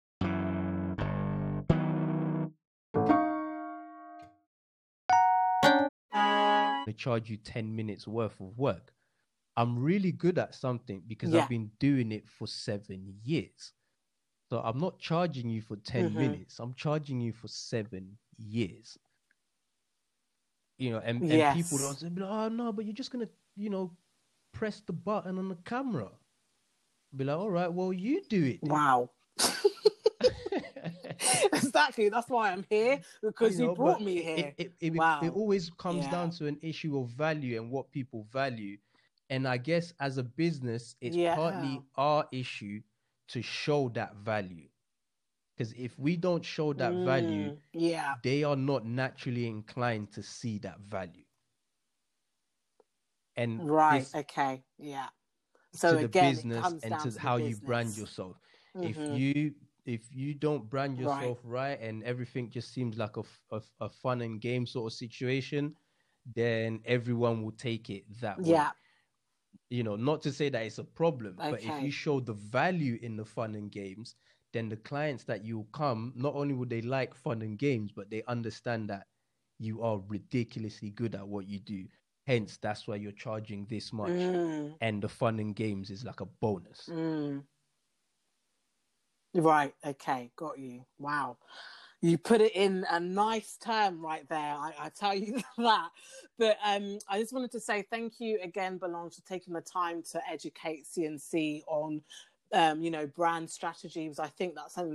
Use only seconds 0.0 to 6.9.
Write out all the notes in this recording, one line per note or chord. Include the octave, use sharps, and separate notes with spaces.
F#2 E3
G1 G2
D#3 E3 F#3 B3
A1 A3
D#4 F5 C#6
F#5 A#5
C#4 D4 G5
G#3 C#4 G#5 B5